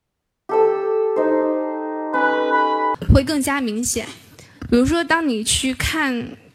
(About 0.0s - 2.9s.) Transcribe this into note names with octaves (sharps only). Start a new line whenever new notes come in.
G4 A4 E6
D#4 C5
C#4 B4
B5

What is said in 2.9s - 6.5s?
会更加明显。比如说，当你去看